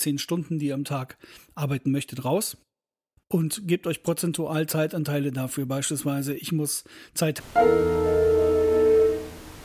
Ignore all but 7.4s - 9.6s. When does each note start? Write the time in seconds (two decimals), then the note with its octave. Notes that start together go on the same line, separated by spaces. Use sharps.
7.56 E2 D#4 A4 A#4 F5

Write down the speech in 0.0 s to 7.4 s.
zehn Stunden, die ihr am Tag arbeiten möchtet, raus und gebt euch prozentual Zeitanteile dafür. Beispielsweise, ich muss Zeit